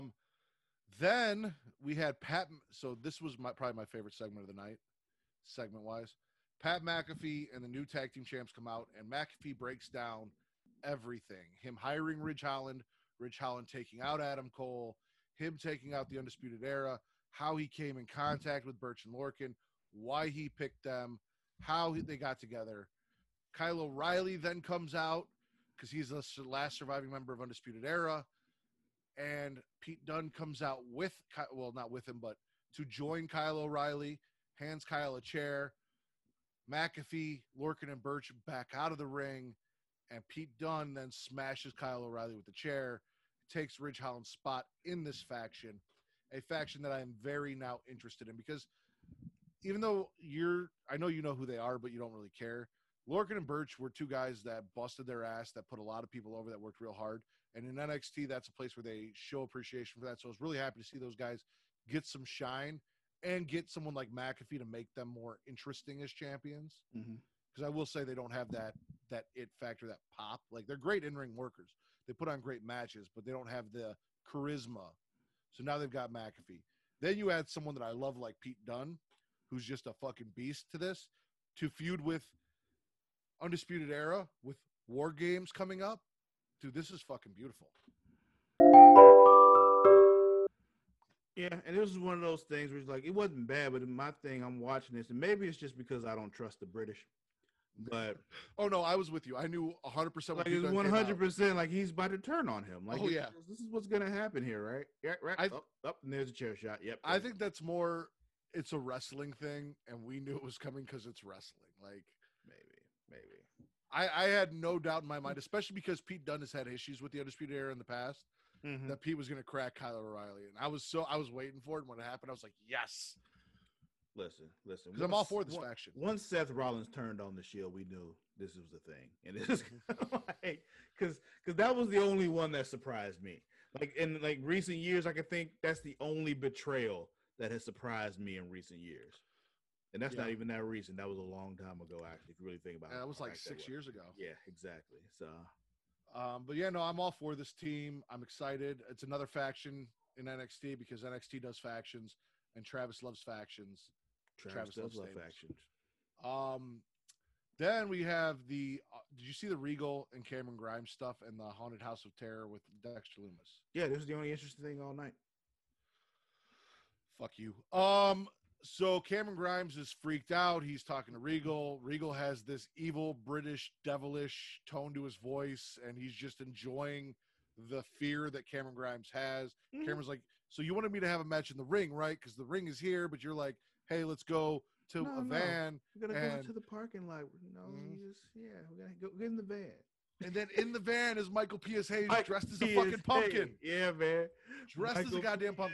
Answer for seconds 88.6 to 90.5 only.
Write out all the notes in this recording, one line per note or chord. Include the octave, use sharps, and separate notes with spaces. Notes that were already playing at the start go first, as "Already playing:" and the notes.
Already playing: D4 F4 C5 E5 F5
G5
G4 B4 D5 B5
D6
E6
G4 D5 E6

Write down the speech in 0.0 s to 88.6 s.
Um, then we had Pat. So this was my probably my favorite segment of the night, segment wise. Pat McAfee and the new tag team champs come out, and McAfee breaks down everything. Him hiring Ridge Holland, Ridge Holland taking out Adam Cole, him taking out the Undisputed Era, how he came in contact with Birch and Lorcan, why he picked them, how he- they got together. Kyle O'Reilly then comes out because he's the last surviving member of Undisputed Era and Pete Dunne comes out with well, not with him, but to join Kyle O'Reilly, hands Kyle a chair. McAfee, Lorcan, and Birch back out of the ring, and Pete Dunne then smashes Kyle O'Reilly with the chair, takes Ridge Holland's spot in this faction, a faction that I am very now interested in because even though you're, I know you know who they are, but you don't really care. Lorcan and Birch were two guys that busted their ass, that put a lot of people over, that worked real hard. And in NXT, that's a place where they show appreciation for that. So I was really happy to see those guys get some shine and get someone like McAfee to make them more interesting as champions. Mhm. Because I will say they don't have that that it factor, that pop. Like they're great in ring workers. They put on great matches, but they don't have the charisma. So now they've got McAfee. Then you add someone that I love like Pete Dunne, who's just a fucking beast to this, to feud with Undisputed Era with War Games coming up. Dude, this is fucking beautiful.